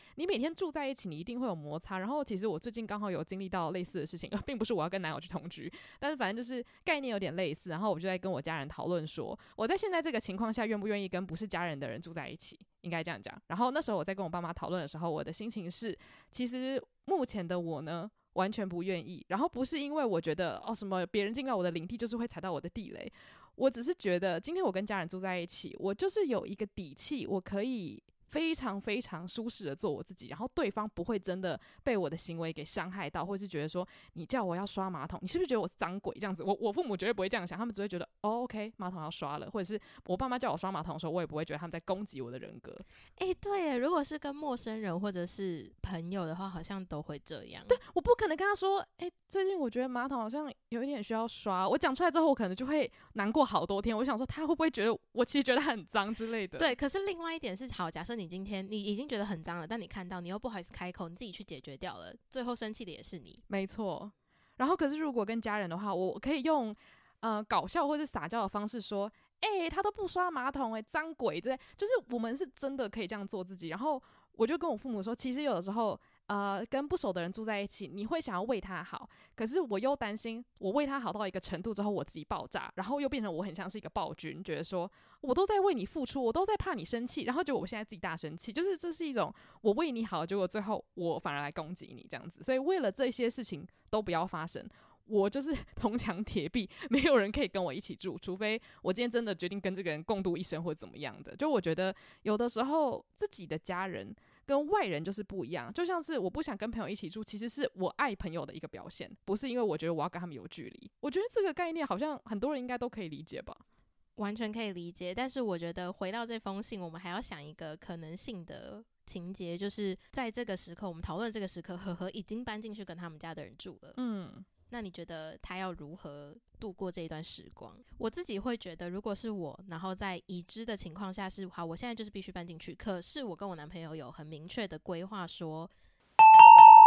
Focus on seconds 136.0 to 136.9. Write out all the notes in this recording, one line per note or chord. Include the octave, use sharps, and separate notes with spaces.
A5
A5
A#5
A5